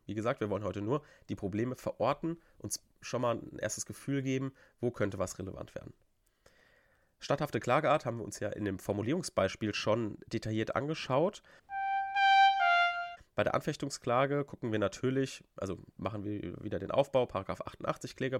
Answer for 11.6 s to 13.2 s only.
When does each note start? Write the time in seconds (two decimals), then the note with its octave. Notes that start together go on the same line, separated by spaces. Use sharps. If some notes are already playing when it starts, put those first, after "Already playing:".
11.71 G5
12.16 G5
12.60 F5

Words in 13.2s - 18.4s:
Bei der Anfechtungsklage gucken wir natürlich, also machen wir wieder den Aufbau, Paragraph 88 Kläger